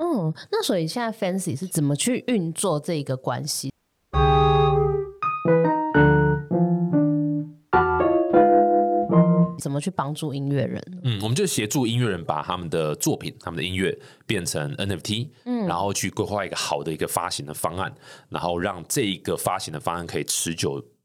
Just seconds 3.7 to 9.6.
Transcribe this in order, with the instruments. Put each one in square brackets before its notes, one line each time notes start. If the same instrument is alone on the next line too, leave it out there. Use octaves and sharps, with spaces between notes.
[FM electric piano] C2 D3 [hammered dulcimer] G4 [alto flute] G#4 [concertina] C#5 D#6
[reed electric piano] D#6
E3 B4
D#4 A#5
D2 D3 F3 A4 A#5 F#6
E3 F3
D#3 D4
E2 F#4 A5 B5 D6 F6
E4 F4 C#5 D#5
G#3 D#4 F4 B4 F5
E3 F3 A#4 D#5 C6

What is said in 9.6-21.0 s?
怎么去帮助音乐人？嗯，我们就协助音乐人把他们的作品、他们的音乐变成 NFT，嗯，然后去规划一个好的一个发行的方案，然后让这一个发行的方案可以持久。